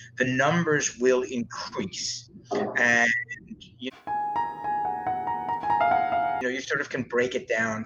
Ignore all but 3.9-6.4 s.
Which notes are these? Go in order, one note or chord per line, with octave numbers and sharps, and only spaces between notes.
G#5
A#5
G#5
F#5
F#5
A#5
A#5
G#5
A#5
F5
F#5
F5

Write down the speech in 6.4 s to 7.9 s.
know, you sort of can break it down